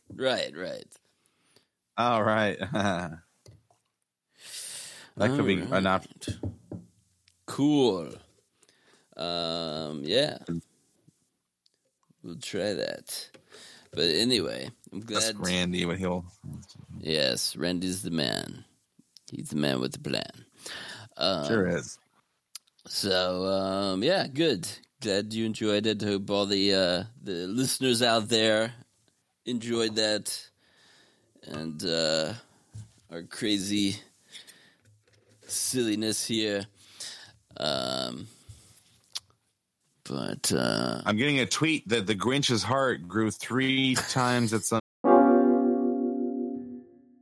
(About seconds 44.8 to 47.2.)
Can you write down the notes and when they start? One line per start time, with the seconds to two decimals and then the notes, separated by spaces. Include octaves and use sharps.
45.04 B3 C#4 F4 G4 F5